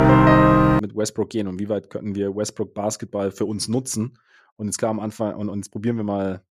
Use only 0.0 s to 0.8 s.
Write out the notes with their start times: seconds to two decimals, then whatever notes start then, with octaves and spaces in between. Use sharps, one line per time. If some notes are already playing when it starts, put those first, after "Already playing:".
Already playing: C2 C3 D#3 A#4
0.09 C5
0.27 D#5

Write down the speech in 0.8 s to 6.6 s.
mit Westbrook gehen und wie weit können wir Westbrook Basketball für uns nutzen? Und jetzt klar am Anfang, und, und jetzt probieren wir mal,